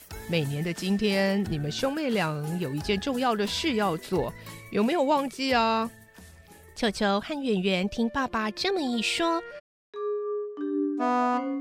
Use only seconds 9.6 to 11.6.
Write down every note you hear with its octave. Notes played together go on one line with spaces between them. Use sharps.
G#4 D6
D4 G4
B3 E5
C#4 C5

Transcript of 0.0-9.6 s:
每年的今天，你们兄妹俩有一件重要的事要做，有没有忘记啊？球球和圆圆听爸爸这么一说，